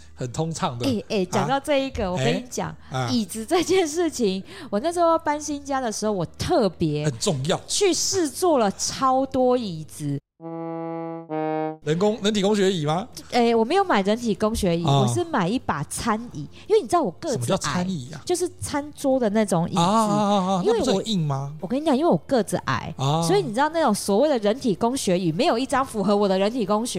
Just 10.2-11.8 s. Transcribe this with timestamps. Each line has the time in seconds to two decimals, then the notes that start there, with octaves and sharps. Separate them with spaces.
10.42 E3
11.30 D#3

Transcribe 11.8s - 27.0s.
人工人体工学椅吗？哎，我没有买人体工学椅，哦、我是买一把餐椅，因为你知道我个子矮，什么叫餐椅啊？就是餐桌的那种椅子。啊啊啊啊、因为我硬吗？我跟你讲，因为我个子矮，啊、所以你知道那种所谓的人体工学椅，没有一张符合我的人体工学。